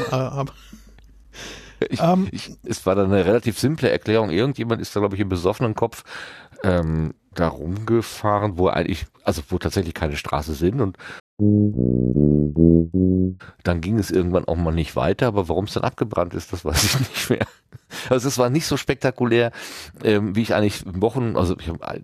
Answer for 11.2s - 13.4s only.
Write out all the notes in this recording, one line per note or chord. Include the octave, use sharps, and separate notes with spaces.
G#2
B1
D2
E2
F#2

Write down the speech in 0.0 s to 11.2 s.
Äh, ich, ähm, ich, es war dann eine relativ simple Erklärung. Irgendjemand ist da, glaube ich, im besoffenen Kopf ähm, da rumgefahren, wo eigentlich, also wo tatsächlich keine Straße sind und